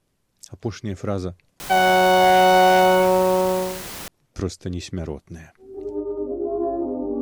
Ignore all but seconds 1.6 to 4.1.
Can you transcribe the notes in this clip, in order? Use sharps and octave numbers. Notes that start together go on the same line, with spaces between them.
F#3 F#5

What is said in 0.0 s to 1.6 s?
Апошняя фраза